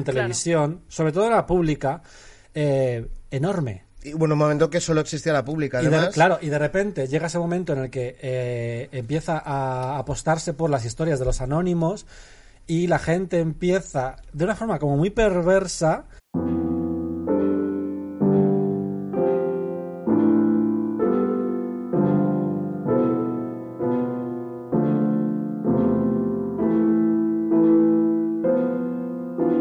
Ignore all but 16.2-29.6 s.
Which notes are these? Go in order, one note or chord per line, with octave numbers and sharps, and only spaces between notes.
F2 E3 B3
G3 D4 A4 C5
G2 D3 G3
F3 C4 G4
A2 E3 A3 D4 F4
G3 B3 F4 A4
G2 D3 F3
B2 B3 E4 A4 C5
B2 B3 F4 B4
D3 F3 A3
E2 C3 F3 A3
E3 A3 E4
E3 A3 E4 B4
F3 B3 F4 C5
E3 B3 D4 F4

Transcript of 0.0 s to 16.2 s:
televisión, sobre todo en la pública, eh, enorme. Y bueno, un momento que solo existía la pública, Y de- además. claro, y de repente llega ese momento en el que eh, empieza a apostarse por las historias de los anónimos y la gente empieza, de una forma como muy perversa,